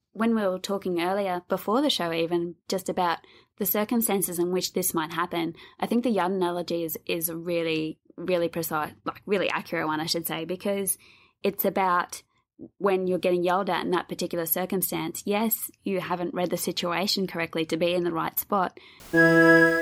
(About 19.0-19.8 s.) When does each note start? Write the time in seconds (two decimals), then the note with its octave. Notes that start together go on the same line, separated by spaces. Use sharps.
19.14 E3 E4 G#6